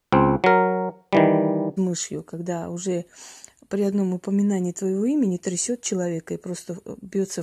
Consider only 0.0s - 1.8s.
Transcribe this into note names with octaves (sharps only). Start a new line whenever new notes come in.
C#2 C4
F#3 A#4
D#3 E3 G3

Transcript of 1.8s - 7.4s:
мышью, когда уже при одном упоминании твоего имени трясет человека и просто бьется